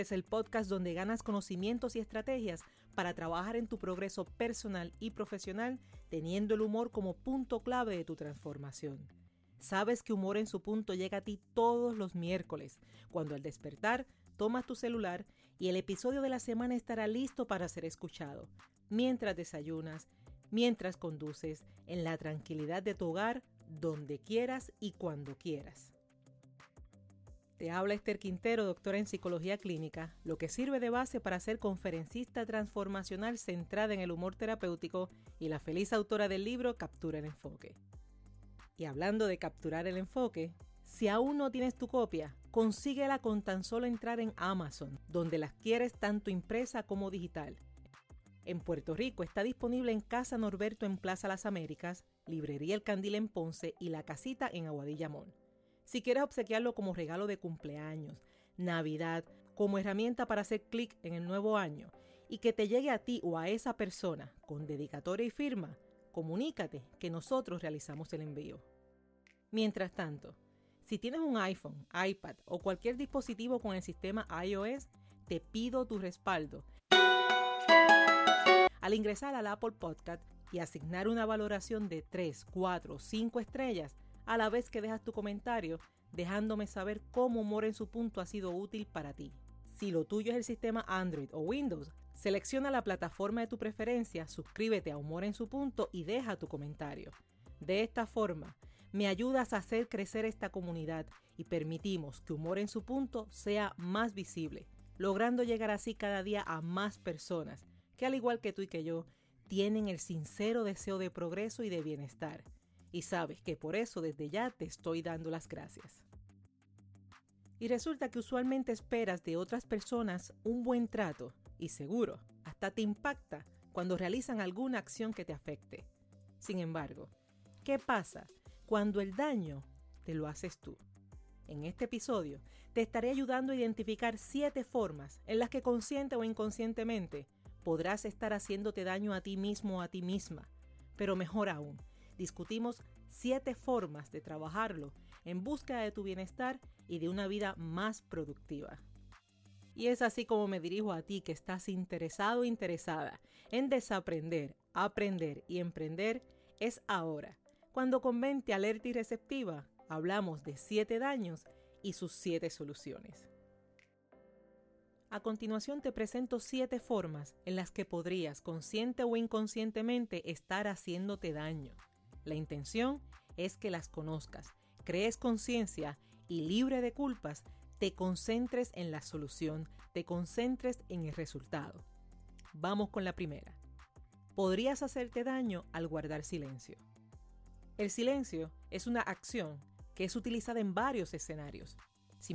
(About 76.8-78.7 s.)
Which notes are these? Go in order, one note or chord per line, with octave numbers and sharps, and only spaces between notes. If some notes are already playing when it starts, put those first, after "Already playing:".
F#4 B4 F#5
F#5
E4 C#5 B5
G#5
E5
F#5
F#4 C#5